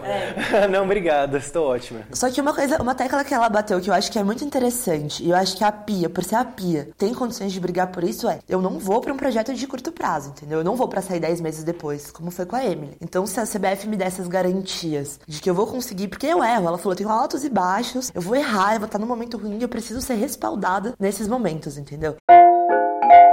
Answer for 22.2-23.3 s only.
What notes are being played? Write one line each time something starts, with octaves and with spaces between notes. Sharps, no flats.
F4 C5 F5
D#4 G#4 C5
G#5
D#4 G#4 C5 F5